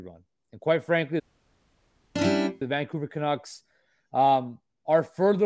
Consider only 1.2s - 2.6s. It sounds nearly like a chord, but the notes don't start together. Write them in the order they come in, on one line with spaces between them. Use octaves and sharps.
D4 C#4 E4 G3